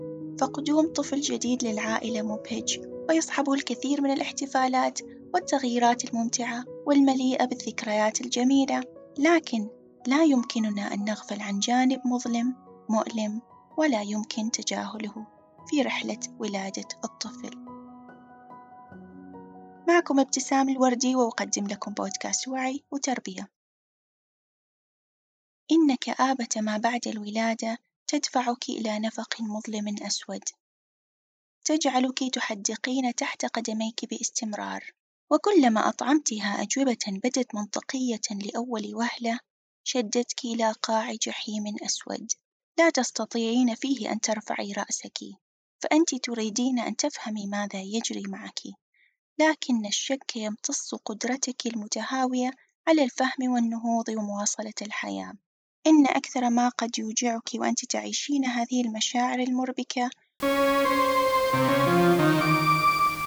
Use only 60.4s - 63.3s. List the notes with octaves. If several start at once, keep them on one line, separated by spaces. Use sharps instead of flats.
C#4
C5
C3
C#4
F3
D#3
D6